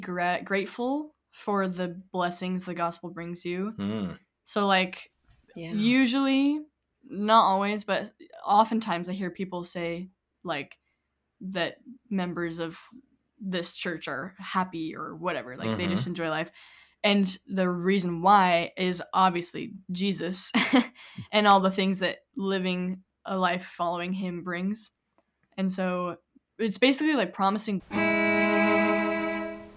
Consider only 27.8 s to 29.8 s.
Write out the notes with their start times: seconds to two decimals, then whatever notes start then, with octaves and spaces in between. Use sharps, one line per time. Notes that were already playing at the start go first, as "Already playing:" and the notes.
27.91 G#3 E4